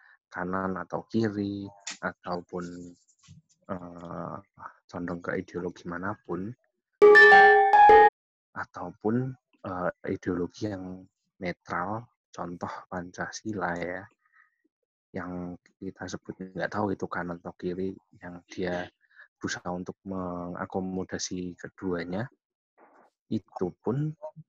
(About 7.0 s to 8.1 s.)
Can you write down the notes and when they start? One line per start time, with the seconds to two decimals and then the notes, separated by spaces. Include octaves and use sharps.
7.02 G#4
7.15 A6
7.32 G5
7.73 G#5
7.89 A4